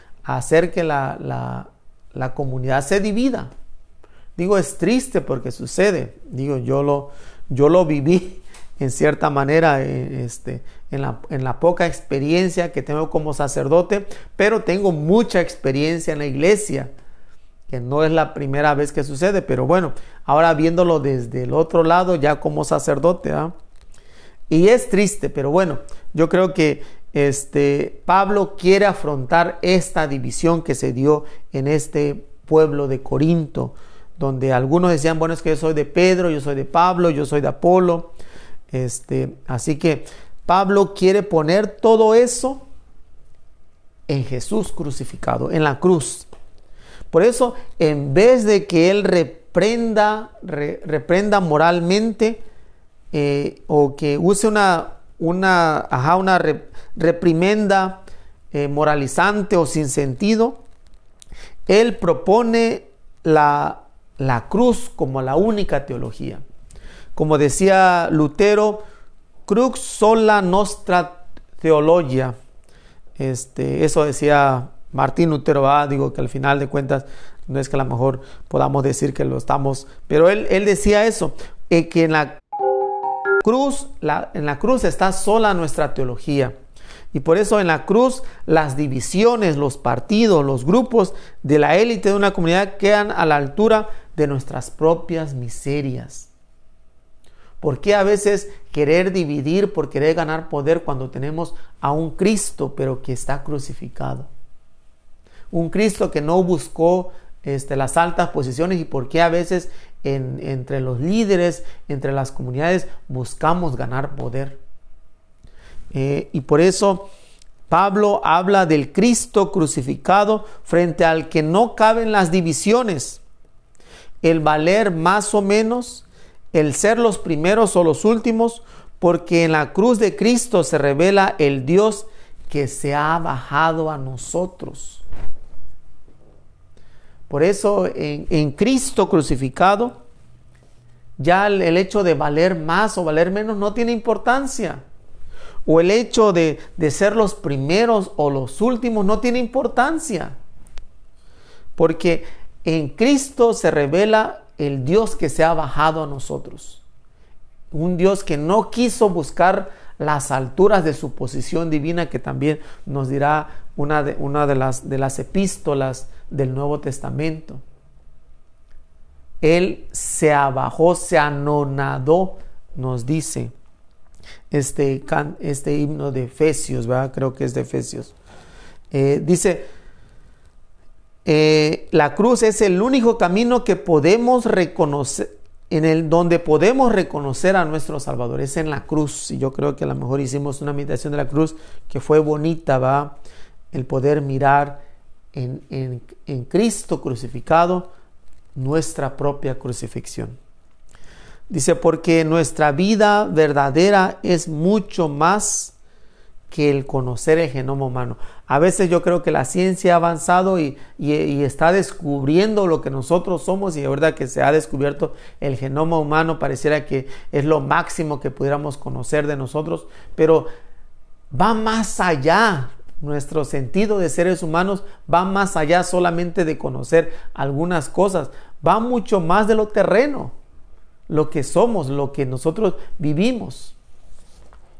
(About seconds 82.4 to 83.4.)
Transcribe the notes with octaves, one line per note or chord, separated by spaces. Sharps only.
G#5
G4 C5 G5
G#5
G5 A#5
G4 F6 G#6